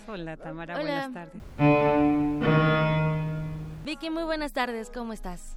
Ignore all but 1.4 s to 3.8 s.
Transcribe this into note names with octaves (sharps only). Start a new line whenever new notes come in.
D3
D#3